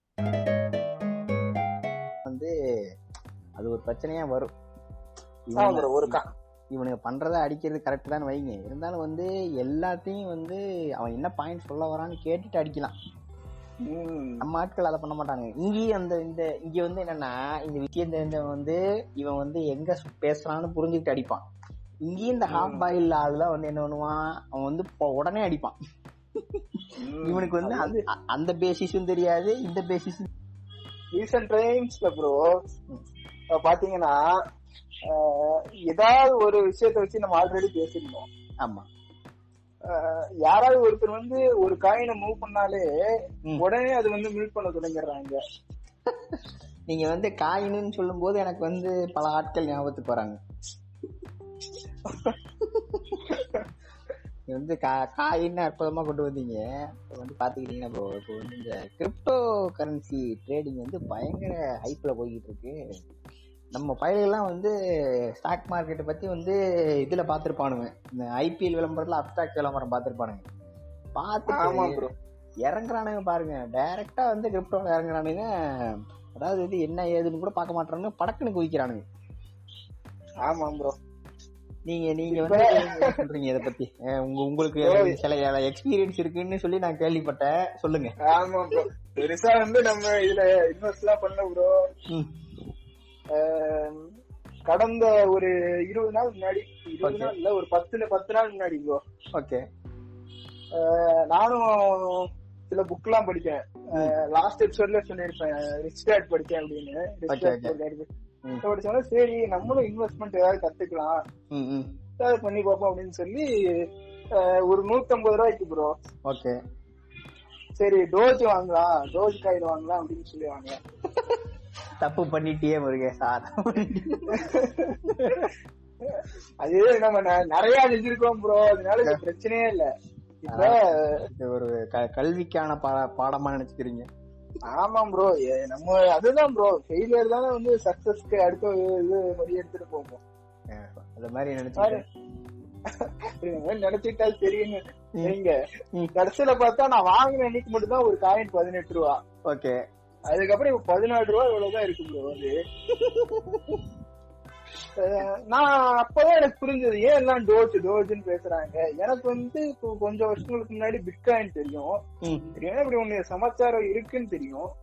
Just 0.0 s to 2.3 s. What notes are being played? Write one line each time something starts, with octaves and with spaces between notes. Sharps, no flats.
G#2 E5
F5
D5 E5
G#2 C#5 D#5
D#3 D5 E5
G#3 C#5 D#5
G#2 B4 C#5
G#2 F5 G5
C#3 E5 F#5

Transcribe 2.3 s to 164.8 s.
வந்து அது ஒரு பிரச்சனையா வரும். ஒரு பண்றத அடிக்கிறது கரெக்ட் தான் வைங்க. இருந்தாலும் வந்து எல்லாத்தையும் வந்து அவன் என்ன பாயிண்ட் சொல்ல வரான்னு கேட்டுட்டு அடிக்கலாம். நம்ம ஆட்கள் அதை பண்ண மாட்டாங்க. இங்கேயும் அந்த இந்த இங்க வந்து என்னன்னா இந்த விஷயம் தெரிஞ்சவன் வந்து இவன் வந்து எங்க பேசுறான்னு புரிஞ்சுக்கிட்டு அடிப்பான். இங்கேயும் இந்த ஹாஃப் பாயில் அதெல்லாம் வந்து என்ன பண்ணுவான் அவன் வந்து உடனே அடிப்பான். இவனுக்கு வந்து அந்த அந்த பேசிஸும் தெரியாது இந்த பேசிஸும் ரீசெண்ட் டைம்ஸ்ல ப்ரோ பாத்தீங்கன்னா ஏதாவது ஒரு விஷயத்த வச்சு நம்ம ஆல்ரெடி பேசிருந்தோம் ஆமா. யாராவது ஒருத்தர் வந்து ஒரு காயினை மூவ் பண்ணாலே. உடனே அது வந்து மில்க் பண்ண தொடங்கிடுறாங்க. நீங்க வந்து காயின்னு சொல்லும் போது எனக்கு வந்து பல ஆட்கள் ஞாபகத்துக்கு வராங்க. வந்து கா- காயின்னு அற்புதமா கொண்டு வந்தீங்க. இப்ப வந்து பாத்துக்கிட்டீங்கன்னா ப்ரோ இப்போ வந்து இந்த கிரிப்டோ கரன்சி ட்ரேடிங் வந்து பயங்கர ஹைப்ல போய்கிட்டு இருக்கு. நம்ம பயல்கள்லாம் வந்து ஸ்டாக் மார்க்கெட்டை பத்தி வந்து இதுல பாத்திருப்பானுங்க இந்த ஐபிஎல் விளம்பரத்துல அப்டாக் விளம்பரம் பாத்திருப்பானுங்க ஆமா பார்த்து ப்ரோ இறங்குறானுங்க பாருங்க. டைரக்டா வந்து கிரிப்டோல இறங்குறானுங்க. அதாவது இது என்ன ஏதுன்னு கூட பார்க்க மாட்டானுங்க படக்குன்னு குதிக்கிறானுங்க ஆமா ப்ரோ நீங்க நீங்க வந்து சொல்றீங்க இத பத்தி. அஹ் உங்க உங்களுக்கு சில எக்ஸ்பீரியன்ஸ் இருக்குன்னு சொல்லி நான் கேள்விப்பட்டேன். சொல்லுங்க. ஆமா ப்ரோ பெருசா வந்து நம்ம இதுல இன்வெஸ்ட் எல்லாம் பண்ண ப்ரோ கடந்த ஒரு இருபது நாள் முன்னாடி இருபது. நாள் இல்ல ஒரு பத்துல பத்து நாள் முன்னாடி ப்ரோ ஓகே நானும் சில புக் எல்லாம் படிச்சேன் லாஸ்ட் எபிசோட்ல சொல்லியிருப்பேன் ரிச் டேட் படிச்சேன் அப்படின்னு. சரி நம்மளும் இன்வெஸ்ட்மெண்ட் ஏதாவது கத்துக்கலாம். ஏதாவது பண்ணி பார்ப்போம் அப்படின்னு சொல்லி ஒரு நூத்தம்பது ரூபாய்க்கு ப்ரோ ஓகே சரி டோஜ் வாங்கலாம். டோஜ் காயின் வாங்கலாம் அப்படின்னு சொல்லி வாங்கலாம் தப்பு பண்ணிட்டியே முருகேசா அது நம்ம நிறைய செஞ்சிருக்கோம் ப்ரோ அதனால பிரச்சனையே இல்ல. இப்ப ஒரு க- கல்விக்கான பாடமா நினைச்சுக்கிறீங்க. ஆமா ப்ரோ நம்ம அதுதான் ப்ரோ ஃபெயிலியர் தானே வந்து சக்சஸ்க்கு அடுத்த இது வழி எடுத்துட்டு அஹ் அது மாதிரி நம்ம நினைச்சிட்டா சரின்னு நீங்க. கடைசியில பார்த்தா நான் வாங்கின அன்னைக்கு மட்டும் தான் ஒரு காயின் பதினெட்டு ரூபா. ஓகே. அதுக்கப்புறம் இப்ப பதினாலு ரூபா இவ்வளவுதான் இருக்கு ப்ரோ அது நான் அப்பதான் எனக்கு புரிஞ்சது ஏன் எல்லாம் டோஜ் டோஜ்னு பேசுறாங்க? எனக்கு வந்து இப்போ கொஞ்சம் வருஷங்களுக்கு முன்னாடி பிட்காயின் தெரியும். தெரியும். இப்படி ஒண்ணு சமாச்சாரம் இருக்குன்னு தெரியும்.